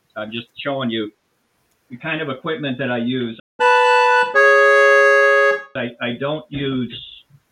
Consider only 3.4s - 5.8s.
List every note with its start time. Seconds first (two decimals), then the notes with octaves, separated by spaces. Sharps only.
3.60 B4 A5 F#6
4.35 G#4 C#5